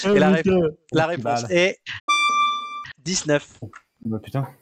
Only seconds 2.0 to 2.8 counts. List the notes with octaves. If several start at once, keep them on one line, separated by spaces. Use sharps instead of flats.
D6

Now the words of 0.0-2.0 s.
Et la, rép- la réponse est